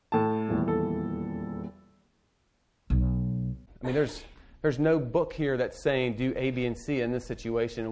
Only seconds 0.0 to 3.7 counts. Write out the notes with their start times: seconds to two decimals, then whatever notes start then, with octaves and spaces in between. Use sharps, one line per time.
0.12 A2 A5
0.49 D#1 E2 E3
0.68 A4
2.90 B1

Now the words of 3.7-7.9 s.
I mean, there's, there's no book here that's saying do A, B, and C in this situation, and